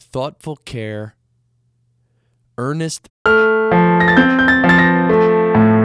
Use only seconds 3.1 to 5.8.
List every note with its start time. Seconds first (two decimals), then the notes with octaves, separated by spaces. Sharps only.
3.26 A3 F6
3.72 F3
4.00 A#6
4.08 A6
4.17 C4 G6
4.39 G6
4.48 A6
4.64 F3
4.69 A6
4.78 A#6
5.09 A3
5.55 A2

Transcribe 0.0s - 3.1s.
thoughtful care, earnest